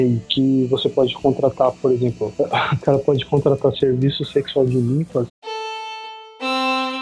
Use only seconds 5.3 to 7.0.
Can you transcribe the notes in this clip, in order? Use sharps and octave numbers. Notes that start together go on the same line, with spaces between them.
A4
C4 E6